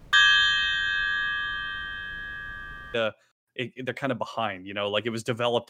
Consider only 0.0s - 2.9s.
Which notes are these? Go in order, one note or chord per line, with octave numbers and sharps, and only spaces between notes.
D6 G6 G#6 A#6 G7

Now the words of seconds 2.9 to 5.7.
of it, they're kind of behind, you know, like it was developed